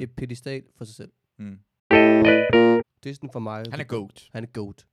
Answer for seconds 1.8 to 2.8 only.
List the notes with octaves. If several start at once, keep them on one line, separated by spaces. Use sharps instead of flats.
A2 G4 A4 D#5
B4 D5 D#5
A#2 A#4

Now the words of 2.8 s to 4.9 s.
Det er sådan for mig. Han er goat. Han er goat.